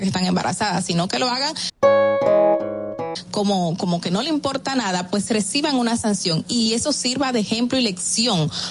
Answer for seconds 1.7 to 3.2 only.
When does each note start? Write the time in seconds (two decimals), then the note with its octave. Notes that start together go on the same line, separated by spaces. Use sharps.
1.83 G#2 C#5
2.21 E3 G#3
2.60 G#2
2.99 E3